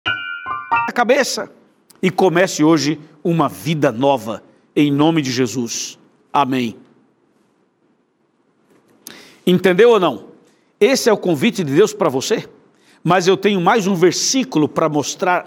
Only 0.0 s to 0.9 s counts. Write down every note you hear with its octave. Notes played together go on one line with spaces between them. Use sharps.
F6 F#6 D7 D#7 F7 F#7
C6 D6
A#5 D6 F6 D7 E7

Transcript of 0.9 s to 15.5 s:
a cabeça e comece hoje uma vida nova, em nome de Jesus. Amém. Entendeu ou não? Esse é o convite de Deus para você. Mas eu tenho mais um versículo para mostrar